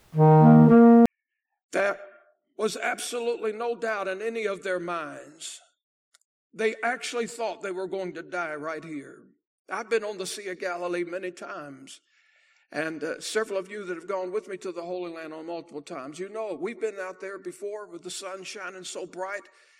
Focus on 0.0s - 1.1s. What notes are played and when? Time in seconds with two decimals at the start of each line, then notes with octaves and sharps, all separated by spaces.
0.15 D#3
0.41 A#3
0.68 A#3